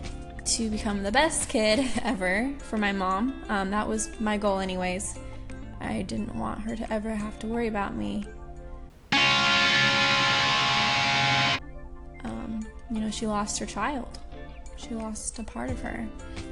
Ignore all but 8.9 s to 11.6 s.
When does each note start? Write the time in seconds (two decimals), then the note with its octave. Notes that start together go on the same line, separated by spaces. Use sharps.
9.13 C#4 F4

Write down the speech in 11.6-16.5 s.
um, you know, she lost her child. She lost a part of her.